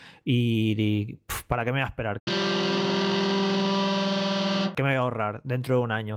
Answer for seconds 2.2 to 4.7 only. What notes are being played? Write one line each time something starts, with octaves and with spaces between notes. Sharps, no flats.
F3 G3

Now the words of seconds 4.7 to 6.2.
¿Qué me voy a ahorrar dentro de un año?